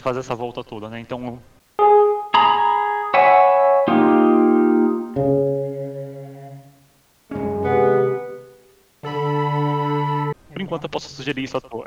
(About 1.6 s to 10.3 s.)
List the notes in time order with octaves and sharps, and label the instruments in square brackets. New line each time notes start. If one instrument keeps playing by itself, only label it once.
[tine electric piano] G#4
[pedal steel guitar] G#4 A#5 B5
C#5 E5 F#5 G#5 B5
A#3 D#4 F4 G4
[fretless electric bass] C#3
[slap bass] F#2 C#4 [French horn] G#3
[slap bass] C3 D#3 [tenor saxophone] B3 [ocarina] G4
[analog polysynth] D3 A4 B5